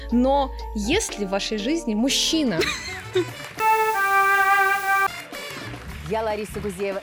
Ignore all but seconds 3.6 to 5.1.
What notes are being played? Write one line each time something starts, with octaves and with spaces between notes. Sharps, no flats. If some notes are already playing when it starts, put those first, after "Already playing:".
Already playing: A4
G4
G4